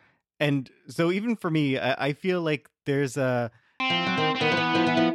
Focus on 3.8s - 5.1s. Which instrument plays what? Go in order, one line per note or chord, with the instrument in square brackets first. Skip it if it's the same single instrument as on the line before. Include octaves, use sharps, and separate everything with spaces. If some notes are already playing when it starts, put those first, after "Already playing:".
Already playing: [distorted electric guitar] C4
[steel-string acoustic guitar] F3
F#3
D#3
[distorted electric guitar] C4
[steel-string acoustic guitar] D#3 [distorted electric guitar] B3
[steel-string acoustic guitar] F3
E3
F3
E3
F3